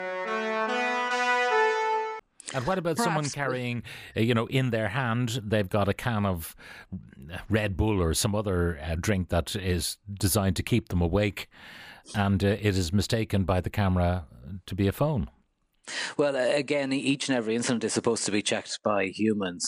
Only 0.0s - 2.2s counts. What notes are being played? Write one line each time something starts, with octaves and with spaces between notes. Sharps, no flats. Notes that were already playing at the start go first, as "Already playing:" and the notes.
Already playing: F#3
A3
B3
B3
A4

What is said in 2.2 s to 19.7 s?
And what about someone Perhaps, but- carrying, uh, you know, in their hand, they've got a can of Red Bull or some other uh, drink that is designed to keep them awake, and uh, it is mistaken by the camera to be a phone. Well, uh, again, each and every incident is supposed to be checked by humans.